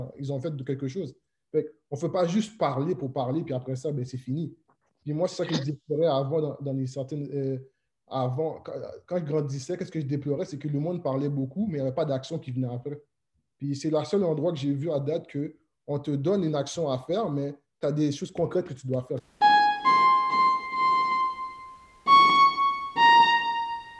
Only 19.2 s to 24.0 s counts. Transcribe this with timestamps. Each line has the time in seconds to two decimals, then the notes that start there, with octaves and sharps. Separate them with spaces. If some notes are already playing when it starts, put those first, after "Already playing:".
19.42 G#5
19.86 C6
20.31 C6
20.74 C6
22.08 C#6
22.98 A#5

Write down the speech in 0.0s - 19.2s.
ils ont fait de quelque chose. on ne fait pas juste parler pour parler puis après ça, ben, c'est fini. Puis moi, c'est ça que je déplorais avant dans, les certaines. Euh, avant, quand, je grandissais, qu'est-ce que je déplorais? C'est que le monde parlait beaucoup, mais il n'y avait pas d'action qui venait après. Puis c'est le seul endroit que j'ai vu à date qu'on te donne une action à faire, mais tu as des choses concrètes que tu dois faire.